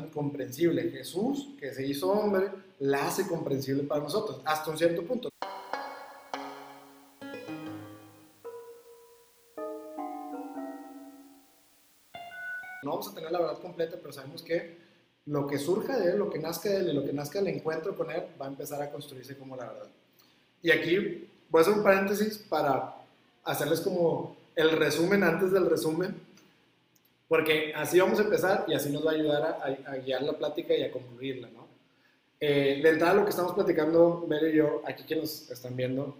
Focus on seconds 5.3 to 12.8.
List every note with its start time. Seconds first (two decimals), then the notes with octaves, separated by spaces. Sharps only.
5.42 G3
5.73 C#4
6.34 C#3
7.21 C#4
7.34 B4
7.48 D#3
7.66 G#2
8.45 A#4 C5 B5
9.57 D#4 A4 D#5
9.97 D4 F4 F#5 G5 C6
10.32 C#4 B4 A#5
10.55 C#4 F4 E5 E6
12.15 F5
12.31 F#6
12.63 F#5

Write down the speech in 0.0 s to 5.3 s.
incomprensible. Jesús, que se hizo hombre, la hace comprensible para nosotros, hasta un cierto punto.